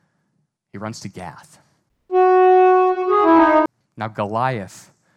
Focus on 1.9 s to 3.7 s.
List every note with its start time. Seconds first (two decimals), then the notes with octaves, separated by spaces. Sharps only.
2.12 F#4
2.94 F#4
3.05 F#4
3.09 G#4
3.23 E4
3.36 D#4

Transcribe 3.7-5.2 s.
Now, Goliath